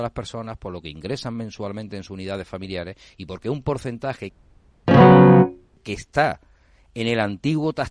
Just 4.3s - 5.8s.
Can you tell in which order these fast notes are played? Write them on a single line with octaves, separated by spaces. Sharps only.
F3 C#4 C#3 B3 F#3